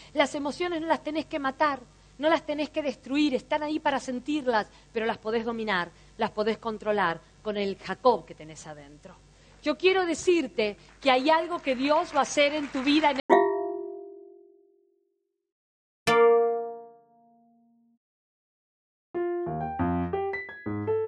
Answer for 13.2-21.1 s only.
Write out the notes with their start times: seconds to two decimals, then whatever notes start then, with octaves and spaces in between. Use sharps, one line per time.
13.30 E4 F4 G4 E5 F5
16.07 A#3 D5 F5
19.14 F4
19.46 D#2
19.61 G5
19.79 F2
20.13 G4
20.33 B6
20.49 G#6
20.66 G#2
20.87 A4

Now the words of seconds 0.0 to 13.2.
Las emociones no las tenés que matar, no las tenés que destruir, están ahí para sentirlas, pero las podés dominar, las podés controlar con el Jacob que tenés adentro. Yo quiero decirte que hay algo que Dios va a hacer en tu vida en